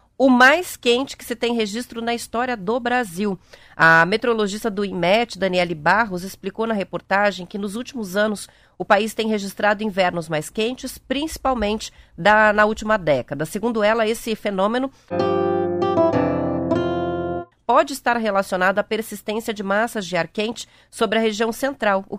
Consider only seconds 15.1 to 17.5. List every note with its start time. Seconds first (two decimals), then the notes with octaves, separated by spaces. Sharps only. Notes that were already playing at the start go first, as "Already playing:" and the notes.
Already playing: G2 F3
15.19 G4
15.82 G4
15.97 E4
16.13 F2 C3 E3 D4
16.71 E4
16.75 F4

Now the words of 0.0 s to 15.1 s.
o mais quente que se tem registro na história do Brasil. A meteorologista do IMET, Daniele Barros, explicou na reportagem que nos últimos anos o país tem registrado invernos mais quentes, principalmente da, na última década. Segundo ela, esse fenômeno